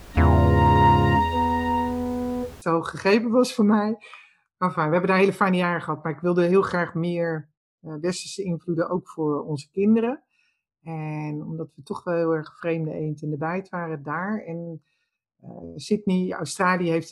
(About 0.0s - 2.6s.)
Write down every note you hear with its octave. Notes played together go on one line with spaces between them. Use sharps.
E2 G#2 C#3 F4 A#5
B3